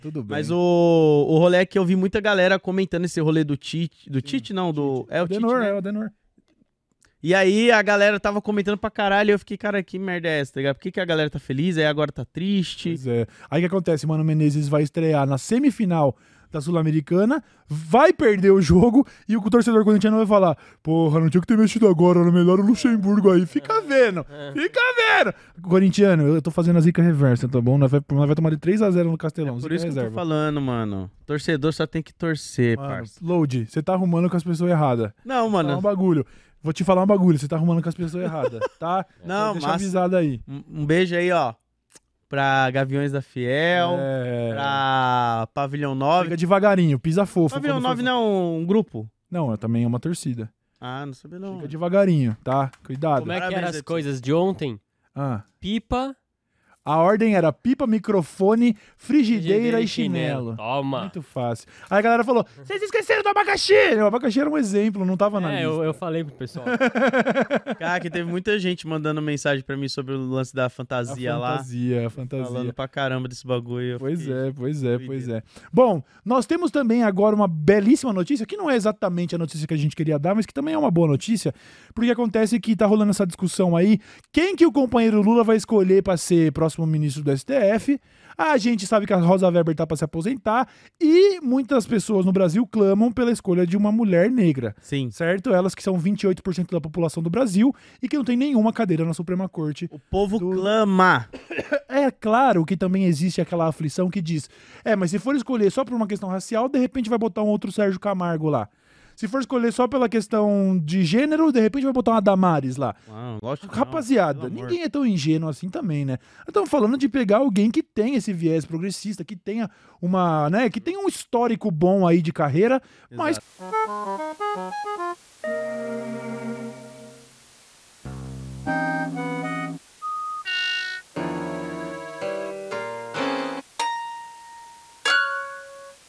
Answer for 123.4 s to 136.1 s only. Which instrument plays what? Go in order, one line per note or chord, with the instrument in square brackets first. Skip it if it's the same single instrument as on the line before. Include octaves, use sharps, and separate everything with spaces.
[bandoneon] F#3
A4
G#3
G3
D#4
G#4
F#3
G#5
G#4
F4
[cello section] C3 A#3 A#4 [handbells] D#5
[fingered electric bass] C2
[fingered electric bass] E3 C4 C#4 [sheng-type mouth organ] D#4 G5
[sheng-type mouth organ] B3 F#5
D#5 F#5
[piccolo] D#6
[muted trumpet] F#4 [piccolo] F7
[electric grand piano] E2 F3 D4 [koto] D#3 [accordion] E4 C#5
[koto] G3 [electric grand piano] B4
[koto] A#2 A#3 F4
[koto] E3 A#3 A5 [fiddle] C4 C#4 [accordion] G#4 [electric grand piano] F#6
[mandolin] A#5
C#5 F6 F#6